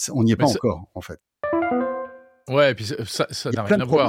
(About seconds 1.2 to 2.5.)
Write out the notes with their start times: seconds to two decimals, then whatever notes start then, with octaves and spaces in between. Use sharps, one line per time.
1.44 D5
1.53 E4
1.62 F5
1.71 B3
1.81 C5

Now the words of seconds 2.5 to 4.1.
Ouais, et puis ça, ça- ça Il y n'a a plein rien de à voir.